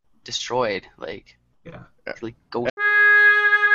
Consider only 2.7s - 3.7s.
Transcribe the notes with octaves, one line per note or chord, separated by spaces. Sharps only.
G#4